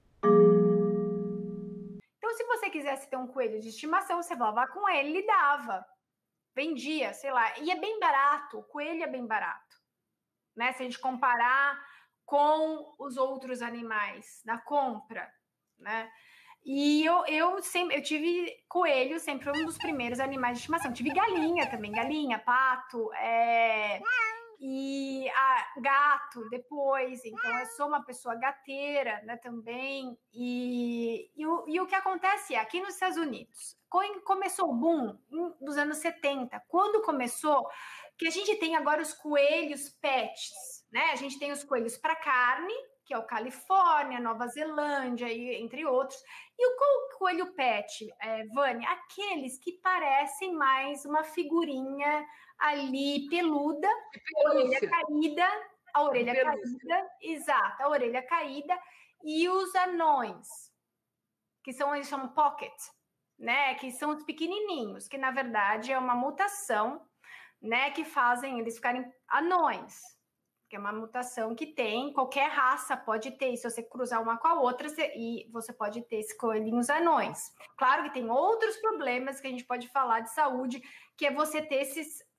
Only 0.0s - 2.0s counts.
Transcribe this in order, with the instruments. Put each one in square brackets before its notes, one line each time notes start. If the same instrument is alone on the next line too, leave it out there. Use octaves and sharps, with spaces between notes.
[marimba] F3 G3 A#3 G#4 D6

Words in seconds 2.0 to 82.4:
Então, se você quisesse ter um coelho de estimação, você falava com ele, ele dava. Vendia, sei lá. E é bem barato, o coelho é bem barato. Né? Se a gente comparar com os outros animais na compra, né? E eu, eu sempre eu tive coelho, sempre um dos primeiros animais de estimação. Tive galinha também, galinha, pato, é, e a, gato depois. Então, eu sou uma pessoa gateira né, também. E, e, o, e o que acontece é, aqui nos Estados Unidos, começou o boom dos anos 70. Quando começou, que a gente tem agora os coelhos pets, né? A gente tem os coelhos para carne, que é o Califórnia, Nova Zelândia, e, entre outros. E o coelho pet, é, Vânia, aqueles que parecem mais uma figurinha ali peluda, a orelha caída, a orelha caída, exato, a orelha caída, e os anões, que são, eles chamam pocket, né, que são os pequenininhos, que na verdade é uma mutação, né, que fazem eles ficarem anões, que é uma mutação que tem, qualquer raça pode ter, e se você cruzar uma com a outra, você, e você pode ter esses coelhinhos anões. Claro que tem outros problemas que a gente pode falar de saúde, que é você ter esses.